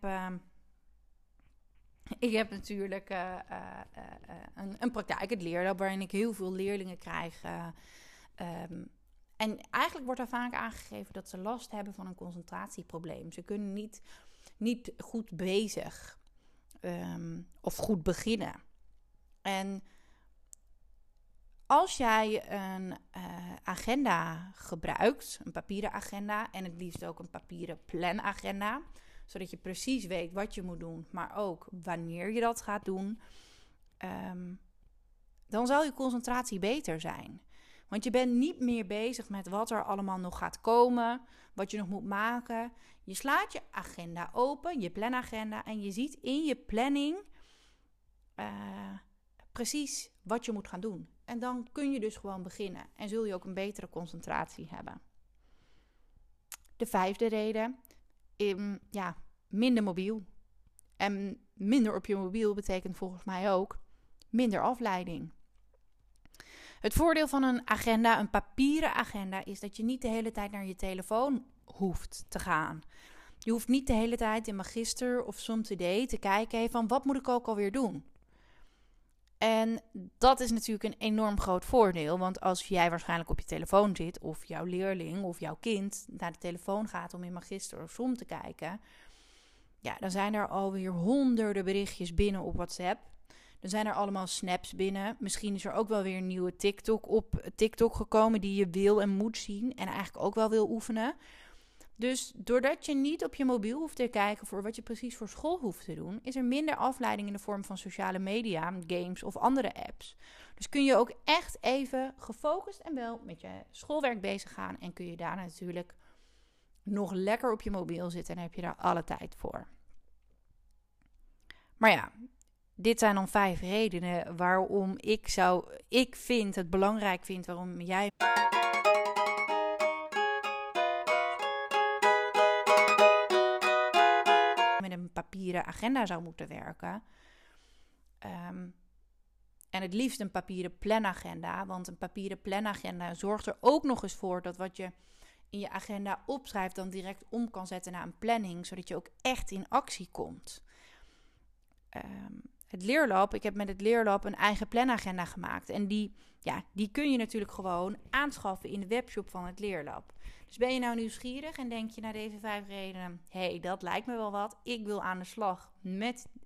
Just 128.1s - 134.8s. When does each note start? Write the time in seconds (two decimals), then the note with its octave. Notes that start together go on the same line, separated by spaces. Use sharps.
128.20 F4 A#4 C#5 F#5
128.36 A#5
128.52 F4 A#4 C#5 B5
128.63 C#6
128.73 C#6
128.84 G#4 D#5 D#6
128.94 C#6
129.05 B5
129.16 G#4 D#5 B5
129.26 C#6
129.37 C#6
129.48 D#4 G#4 D#5
129.79 D#4 G#4 D#5 C#6
130.12 G#4 C#5
130.43 G#4 C#5 D#6
130.75 F4 B4 D#5
131.07 F4 B4 D#5 C#6
131.39 G#4 C#5
131.71 G#4 C#5
132.02 G#4 B4 D#5 B5
132.34 G#4 B4 D#5
132.66 G#4 B4 D#5 C#6
132.77 C#6
132.88 D#6
132.98 G#4 B4 D#5 D#6
133.30 F#4 B4 D#5
133.61 F#4 B4 D#5 D#6
133.94 F4 G#4 B4
134.26 F4 G#4 B4
134.57 F4 A#4 C#5